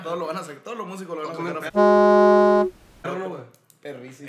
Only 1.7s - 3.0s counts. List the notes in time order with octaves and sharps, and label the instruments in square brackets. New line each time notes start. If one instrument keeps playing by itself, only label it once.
[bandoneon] G#3 [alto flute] F#4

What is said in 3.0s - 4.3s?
perro, foto. ¿no, güey? Perrísimo.